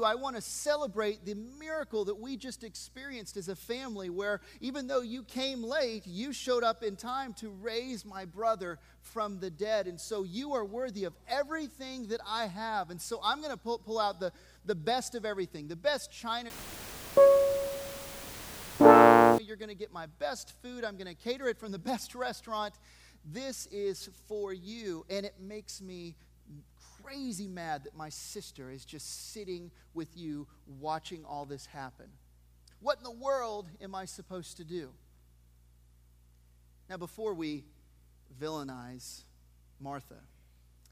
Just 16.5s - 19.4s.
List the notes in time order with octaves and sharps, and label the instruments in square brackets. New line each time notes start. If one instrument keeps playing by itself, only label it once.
[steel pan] C#5
[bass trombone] A#2 [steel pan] D4 A4